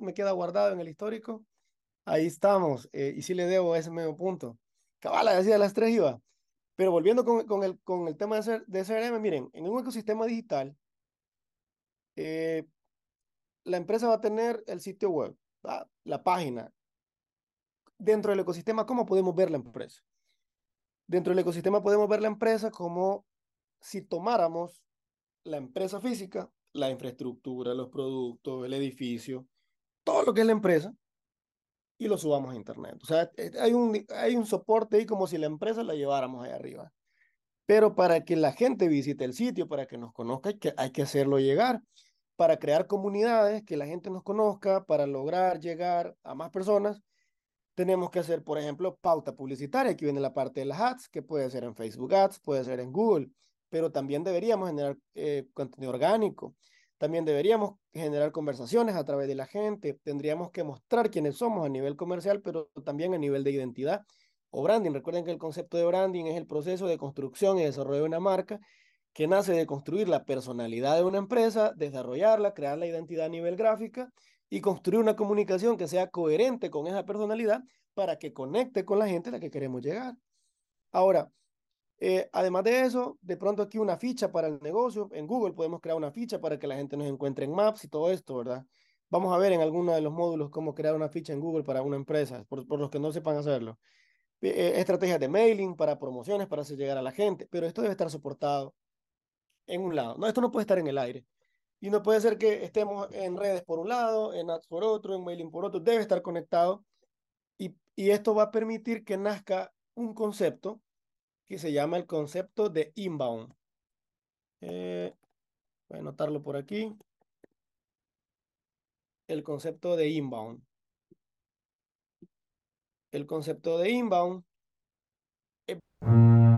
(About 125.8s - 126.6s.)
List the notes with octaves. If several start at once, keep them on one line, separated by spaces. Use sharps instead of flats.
A#2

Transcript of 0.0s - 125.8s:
me queda guardado en el histórico, ahí estamos. eh, y sí le debo ese medio punto. Cabala, decía las tres iba. Pero volviendo con, con el, con el tema de, ser, de CRM, miren, en un ecosistema digital, la empresa va a tener el sitio web, la página. Dentro del ecosistema, ¿cómo podemos ver la empresa? Dentro del ecosistema podemos ver la empresa como si tomáramos la empresa física la infraestructura, los productos, el edificio, todo lo que es la empresa, y lo subamos a Internet. O sea, eh, hay un, hay un soporte ahí como si la empresa la lleváramos ahí arriba. Pero para que la gente visite el sitio, para que nos conozca, hay que, hay que hacerlo llegar. Para crear comunidades, que la gente nos conozca, para lograr llegar a más personas, tenemos que hacer, por ejemplo, pauta publicitaria. Aquí viene la parte de las ads, que puede ser en Facebook Ads, puede ser en Google, pero también deberíamos generar eh, contenido orgánico. También deberíamos generar conversaciones a través de la gente. Tendríamos que mostrar quiénes somos a nivel comercial, pero también a nivel de identidad o branding. Recuerden que el concepto de branding es el proceso de construcción y desarrollo de una marca que nace de construir la personalidad de una empresa, desarrollarla, crear la identidad a nivel gráfica y construir una comunicación que sea coherente con esa personalidad para que conecte con la gente a la que queremos llegar. Ahora, eh, además de eso, de pronto aquí una ficha para el negocio. En Google podemos crear una ficha para que la gente nos encuentre en Maps y todo esto, ¿verdad? Vamos a ver en alguno de los módulos cómo crear una ficha en Google para una empresa, por, los que no sepan hacerlo. Eh, estrategias de mailing para promociones, para hacer llegar a la gente, pero esto debe estar soportado en un lado. No, esto no puede estar en el aire. Y no puede ser que estemos en redes por un lado, en ads por otro, en mailing por otro, debe estar conectado. Y, y esto va a permitir que nazca un concepto que se llama el concepto de inbound. Eh, voy a anotarlo por aquí. El concepto de inbound. El concepto de inbound es